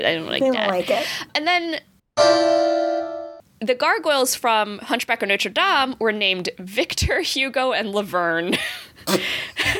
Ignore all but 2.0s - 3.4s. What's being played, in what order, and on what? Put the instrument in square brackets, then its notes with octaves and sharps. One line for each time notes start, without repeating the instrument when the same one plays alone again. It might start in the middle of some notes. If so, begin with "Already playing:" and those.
[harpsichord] D4 E4 F4 G4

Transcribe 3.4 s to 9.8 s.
the gargoyles from Hunchback of Notre Dame were named Victor, Hugo, and Laverne.